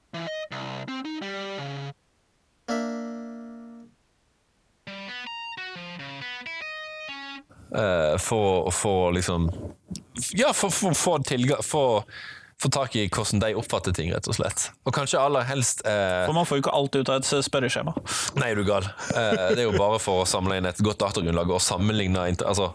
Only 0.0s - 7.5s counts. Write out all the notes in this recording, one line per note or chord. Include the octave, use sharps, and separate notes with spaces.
E3
D#5
C2
C4
D#4
G3
C#3
A#3 D4 E5
G3
B3
A#5
F#4
F3
C#3
B3
E4
D#5
C#4